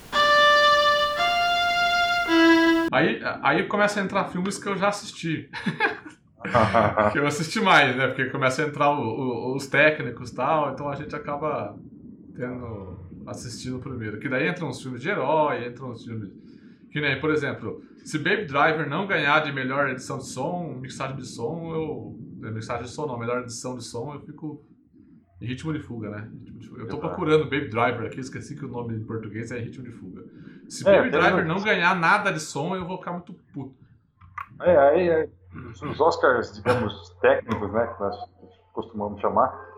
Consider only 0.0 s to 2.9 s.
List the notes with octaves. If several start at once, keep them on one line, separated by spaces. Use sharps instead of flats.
D5
F5
E4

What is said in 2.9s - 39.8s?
Aí, aí começa a entrar filmes que eu já assisti. que eu assisti mais, né? Porque começa a entrar o, o, os técnicos e tal, então a gente acaba tendo assistindo primeiro. Que daí entram os filmes de herói, entram os filmes. Que nem, por exemplo, se Baby Driver não ganhar de melhor edição de som, mixagem de som, eu. Mixagem de som não, melhor edição de som, eu fico ritmo de fuga, né? De fuga. Eu tô procurando Baby Driver aqui, esqueci que o nome em português é ritmo de fuga. Se é, Baby Driver não ganhar nada de som, eu vou ficar muito puto. É, aí é, os Oscars, digamos, técnicos, né, que nós costumamos chamar,